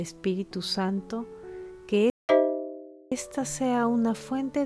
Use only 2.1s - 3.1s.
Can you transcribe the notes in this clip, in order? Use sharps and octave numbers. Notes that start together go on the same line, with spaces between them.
D#4 G4 C5 D#5 E5